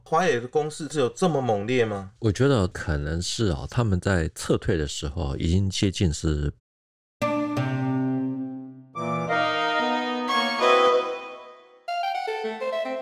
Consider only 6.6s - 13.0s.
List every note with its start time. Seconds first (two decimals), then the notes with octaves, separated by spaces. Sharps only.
7.22 D4
7.57 C3
8.96 A#2 E3 D6
9.29 D#4 A#4 D#5 F5
9.80 B3
10.28 A#3 C#5 C#6
10.60 C4 E4 F#4 B4 D#5
11.88 F5
12.03 G5
12.15 F#5
12.28 A4
12.44 A3
12.61 C5
12.73 E5
12.85 C4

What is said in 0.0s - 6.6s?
华野的攻势是有这么猛烈吗？我觉得可能是啊，他们在撤退的时候已经接近是。